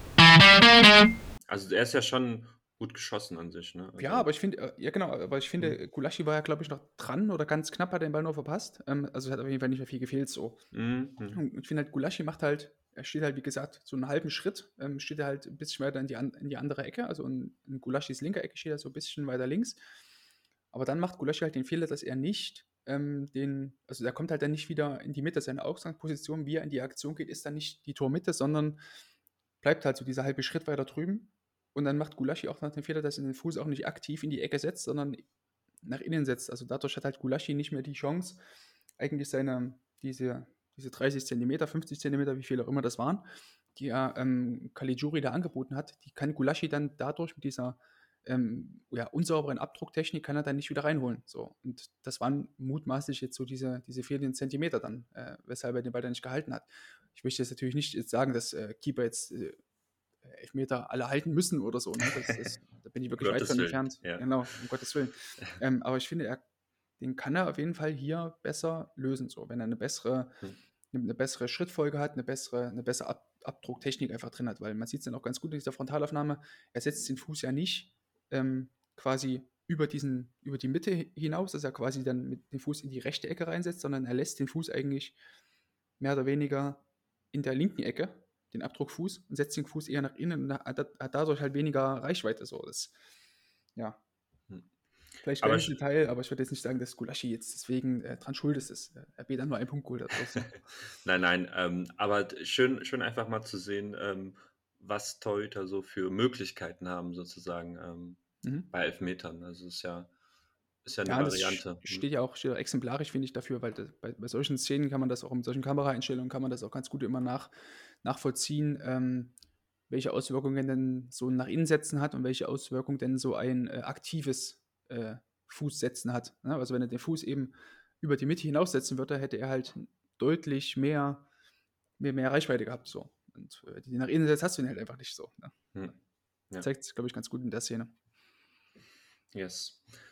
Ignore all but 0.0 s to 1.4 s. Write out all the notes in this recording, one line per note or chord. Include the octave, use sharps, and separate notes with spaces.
E3
G3
A#3
G#3